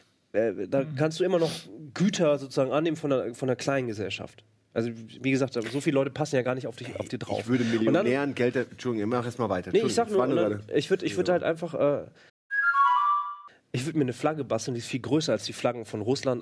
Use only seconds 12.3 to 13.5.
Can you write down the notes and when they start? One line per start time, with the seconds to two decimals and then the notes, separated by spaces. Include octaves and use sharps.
12.51 G#6
12.62 F6
12.73 C#6
12.84 B5
12.96 D6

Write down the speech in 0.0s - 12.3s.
äh, da kannst du immer noch Güter sozusagen annehmen von der, von der kleinen Gesellschaft. Also wie gesagt, so viele Leute passen ja gar nicht auf dich, auf dir drauf. Ich würde dann- Millionären Geld. Entschuldigung, mach erst mal weiter. Nee, ich sag nur, Entschuldigung, ne, ich würde ich würd Ja. halt einfach, äh,